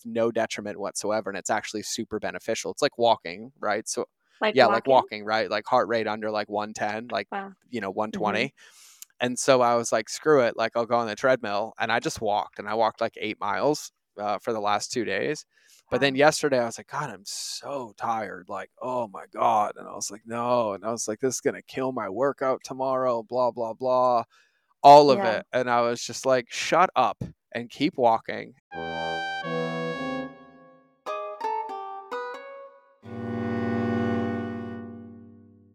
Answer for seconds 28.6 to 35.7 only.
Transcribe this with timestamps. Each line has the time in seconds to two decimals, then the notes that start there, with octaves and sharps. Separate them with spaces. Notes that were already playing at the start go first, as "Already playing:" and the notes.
28.74 E2 G5
29.44 E3 B3 C#5
29.93 D#2 C#3 C4
31.06 G#4 D#5 D6 D#6
31.40 A4 A#5
31.69 G4
32.12 B4 D#6
32.34 C#5
33.07 G2 A#2 F#4